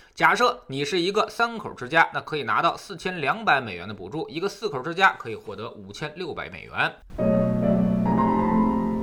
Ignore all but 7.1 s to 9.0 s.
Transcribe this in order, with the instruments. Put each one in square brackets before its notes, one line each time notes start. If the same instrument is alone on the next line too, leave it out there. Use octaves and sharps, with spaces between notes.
[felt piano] B2 F#3 A3 C#5 D#5
B2 F#3 A3 D5 E5
C3 F3 A3 G#5 A#5
A#5 C6
A5 B5
A5 B5
C3 F3 A3